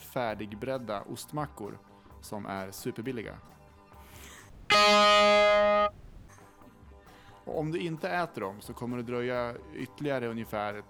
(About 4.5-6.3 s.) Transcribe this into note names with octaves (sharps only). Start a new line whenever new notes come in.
G#4 D#5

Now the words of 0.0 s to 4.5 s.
färdigbredda ostmackor som är superbilliga.